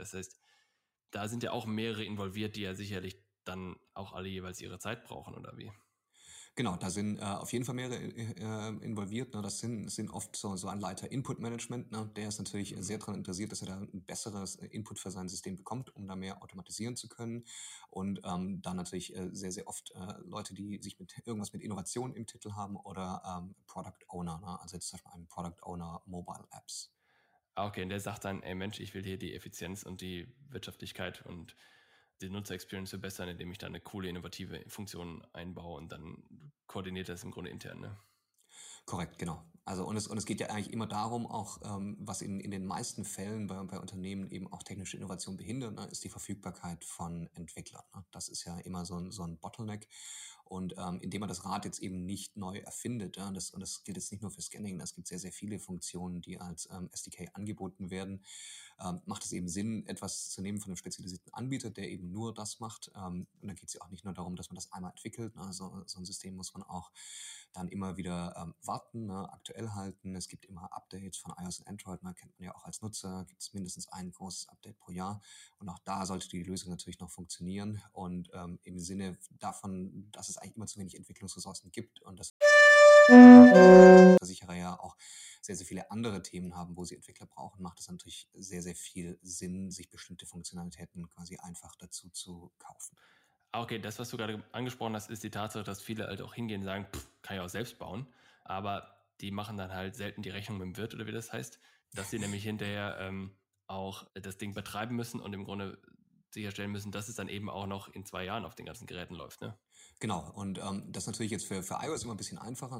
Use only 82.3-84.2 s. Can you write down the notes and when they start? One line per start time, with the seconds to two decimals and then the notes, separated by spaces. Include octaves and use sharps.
82.42 D5
83.10 B3
83.53 F#3 C5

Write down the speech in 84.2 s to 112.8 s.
Versicherer ja auch sehr, sehr viele andere Themen haben, wo sie Entwickler brauchen, macht es natürlich sehr, sehr viel Sinn, sich bestimmte Funktionalitäten quasi einfach dazu zu kaufen. Ah, okay, das, was du gerade angesprochen hast, ist die Tatsache, dass viele halt auch hingehen und sagen, pff, kann ich auch selbst bauen. Aber die machen dann halt selten die Rechnung mit dem Wirt oder wie das heißt, dass sie nämlich hinterher ähm, auch das Ding betreiben müssen und im Grunde sicherstellen müssen, dass es dann eben auch noch in zwei Jahren auf den ganzen Geräten läuft. Ne? Genau, und ähm, das ist natürlich jetzt für, für iOS immer ein bisschen einfacher.